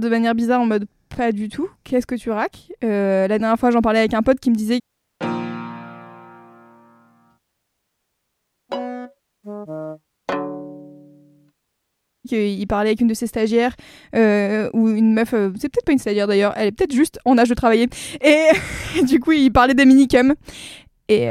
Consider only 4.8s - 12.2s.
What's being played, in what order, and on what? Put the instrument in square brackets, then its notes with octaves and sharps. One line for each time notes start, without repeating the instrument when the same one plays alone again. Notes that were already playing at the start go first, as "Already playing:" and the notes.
[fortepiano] A#2 D#3 F3
[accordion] B3 [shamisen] C#5 B5
[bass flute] G#3
D#3
[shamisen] D3 F#3